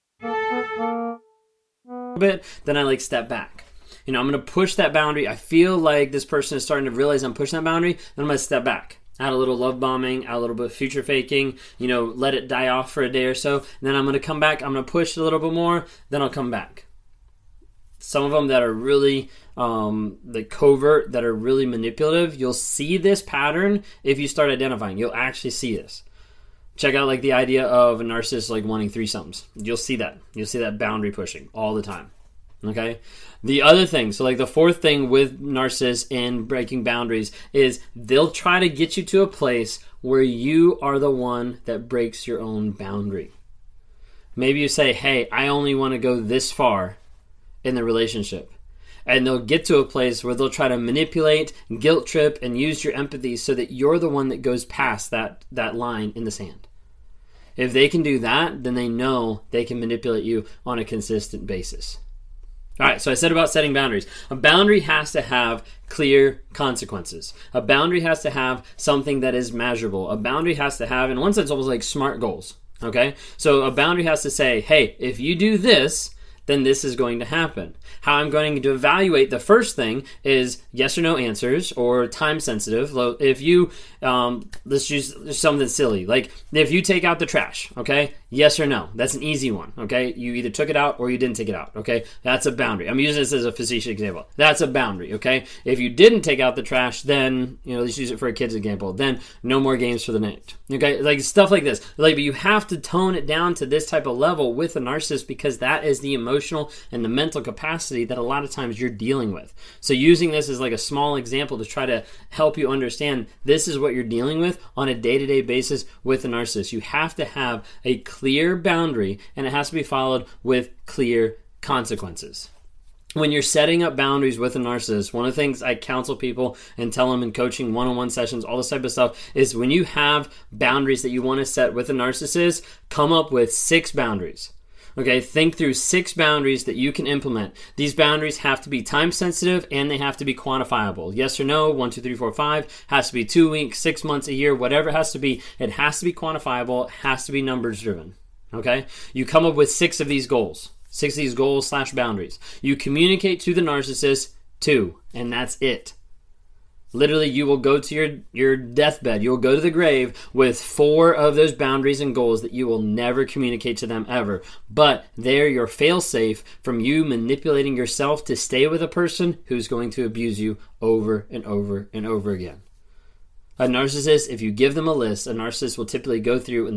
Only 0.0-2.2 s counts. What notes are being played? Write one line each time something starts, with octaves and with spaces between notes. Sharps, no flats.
A#3 A4
B3
A#3
B3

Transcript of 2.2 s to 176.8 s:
bit, then I like step back. You know, I'm going to push that boundary. I feel like this person is starting to realize I'm pushing that boundary, then I'm going to step back add a little love bombing, add a little bit of future faking, you know, let it die off for a day or so. And then I'm going to come back, I'm going to push a little bit more, then I'll come back. Some of them that are really um, the covert, that are really manipulative, you'll see this pattern if you start identifying. You'll actually see this. Check out like the idea of a narcissist like wanting threesomes. You'll see that. You'll see that boundary pushing all the time. Okay. The other thing, so like the fourth thing with narcissists and breaking boundaries is they'll try to get you to a place where you are the one that breaks your own boundary. Maybe you say, hey, I only want to go this far in the relationship. And they'll get to a place where they'll try to manipulate, guilt trip, and use your empathy so that you're the one that goes past that, that line in the sand. If they can do that, then they know they can manipulate you on a consistent basis. All right, so I said about setting boundaries. A boundary has to have clear consequences. A boundary has to have something that is measurable. A boundary has to have, in one sense, almost like smart goals. Okay? So a boundary has to say, hey, if you do this, then this is going to happen. How I'm going to evaluate the first thing is yes or no answers or time sensitive. If you, um, let's use something silly, like if you take out the trash, okay, yes or no, that's an easy one, okay. You either took it out or you didn't take it out, okay. That's a boundary. I'm using this as a facetious example. That's a boundary, okay. If you didn't take out the trash, then you know let's use it for a kid's example. Then no more games for the night, okay. Like stuff like this. Like, but you have to tone it down to this type of level with a narcissist because that is the emotion emotional and the mental capacity that a lot of times you're dealing with. So, using this as like a small example to try to help you understand this is what you're dealing with on a day to day basis with a narcissist. You have to have a clear boundary and it has to be followed with clear consequences when you're setting up boundaries with a narcissist, one of the things I counsel people and tell them in coaching, one on one sessions, all this type of stuff is when you have boundaries that you want to set with a narcissist, come up with six boundaries. Okay, think through six boundaries that you can implement. These boundaries have to be time sensitive and they have to be quantifiable. Yes or no, one, two, three, four, five, has to be two weeks, six months, a year, whatever it has to be. It has to be quantifiable, it has to be numbers driven. Okay, you come up with six of these goals. Six of these goals slash boundaries. You communicate to the narcissist two, and that's it. Literally, you will go to your, your deathbed. You'll go to the grave with four of those boundaries and goals that you will never communicate to them ever. But they're your fail safe from you manipulating yourself to stay with a person who's going to abuse you over and over and over again. A narcissist, if you give them a list, a narcissist will typically go through and